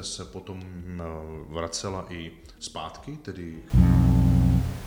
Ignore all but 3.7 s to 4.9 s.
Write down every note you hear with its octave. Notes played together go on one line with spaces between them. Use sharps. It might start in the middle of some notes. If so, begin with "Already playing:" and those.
B1 F2